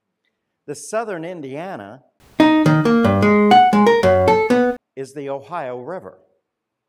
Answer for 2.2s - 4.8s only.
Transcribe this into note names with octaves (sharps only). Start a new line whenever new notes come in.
D#4
D#3
A#3
G2
G#3
F#5
G#3
A#4
F#2
A4
B3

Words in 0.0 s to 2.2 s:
The southern Indiana